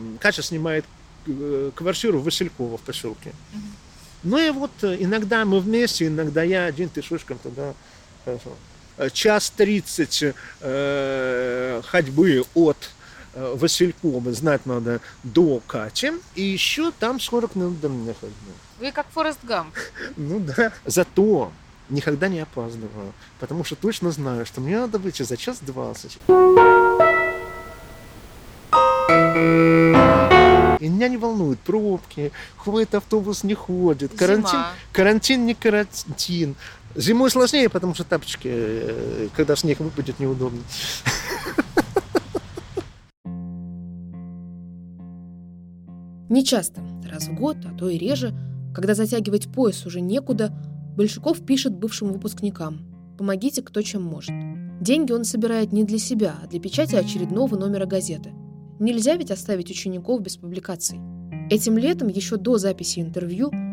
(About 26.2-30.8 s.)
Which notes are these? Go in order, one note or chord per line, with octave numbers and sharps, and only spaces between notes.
F#4
A#4
E5
C5 A#5 D#6
E3 E5 E6 C#7
E3
C2 F#2 C4
D#1 F4 F#4